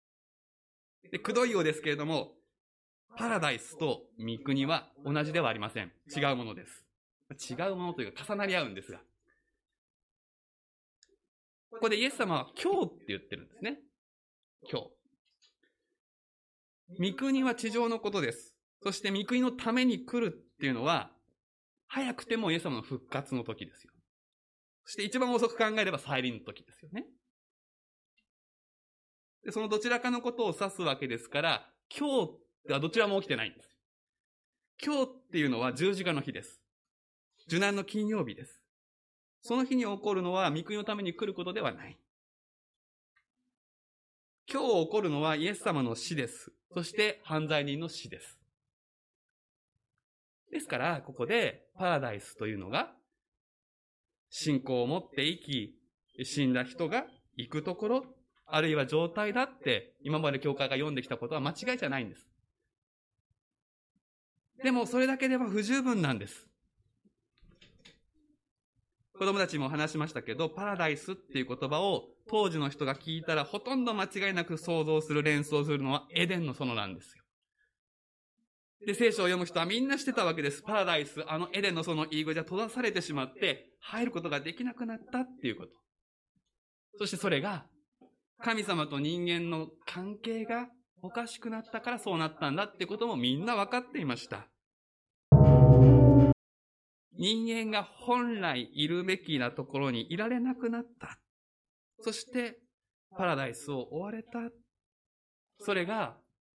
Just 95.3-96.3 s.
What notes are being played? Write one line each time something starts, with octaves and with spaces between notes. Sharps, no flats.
C#2
B2
C3
D4
C#4